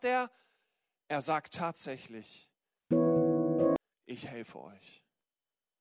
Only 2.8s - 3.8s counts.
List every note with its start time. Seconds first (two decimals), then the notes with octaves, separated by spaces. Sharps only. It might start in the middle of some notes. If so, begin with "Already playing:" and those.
2.91 E3 B3 E4 B4 C#5
3.16 D#3
3.59 C#4 E4 C5 C#5 D#5